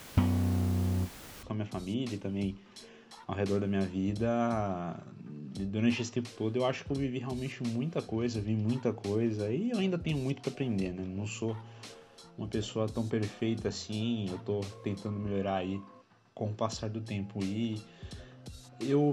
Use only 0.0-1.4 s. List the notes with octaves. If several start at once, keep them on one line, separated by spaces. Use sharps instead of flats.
F#2 B3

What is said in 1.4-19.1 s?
com a minha família e também ao redor da minha vida, durante esse tempo todo, eu acho que eu vivi realmente muita coisa, vi muita coisa e eu ainda tenho muito para aprender, né? Não sou uma pessoa tão perfeita assim, eu tô tentando melhorar aí com o passar do tempo e eu